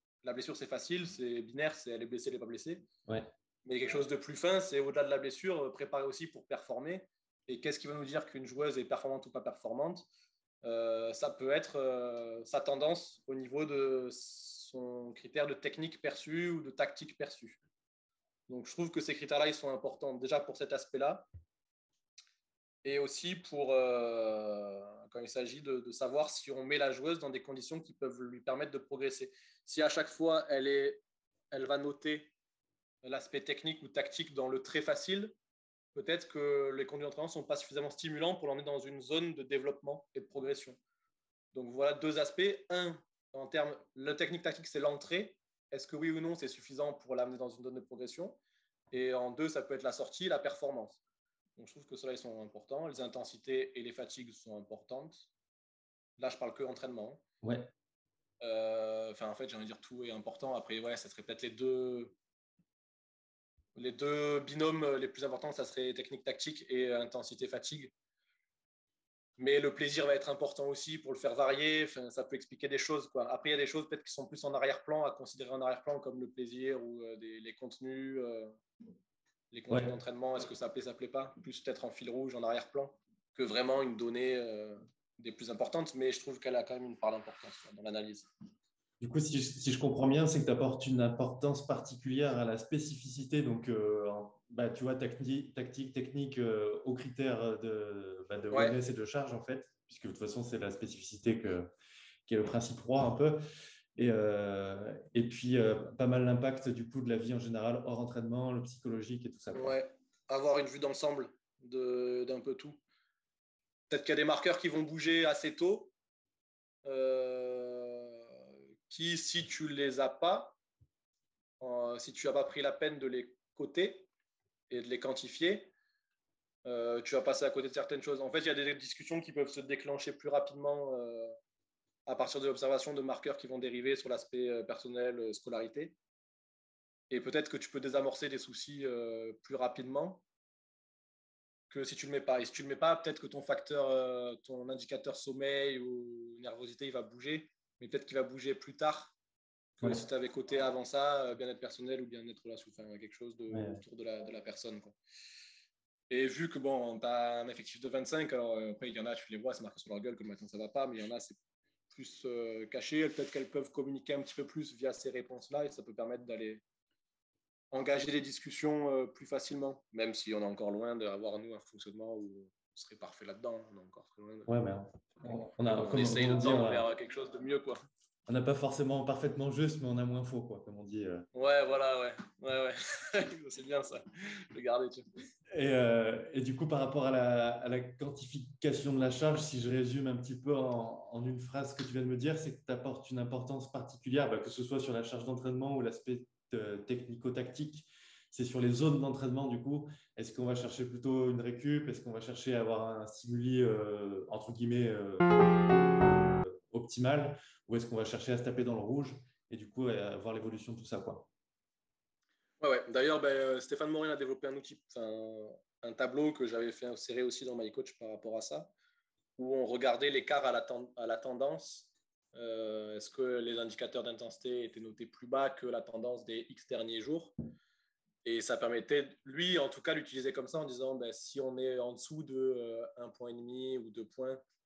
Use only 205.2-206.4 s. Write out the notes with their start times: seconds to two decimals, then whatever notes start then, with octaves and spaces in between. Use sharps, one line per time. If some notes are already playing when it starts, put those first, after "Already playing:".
Already playing: F3 F4
205.30 G#4
205.39 F3 G4
205.69 C#3 F#4
206.00 F1 F#4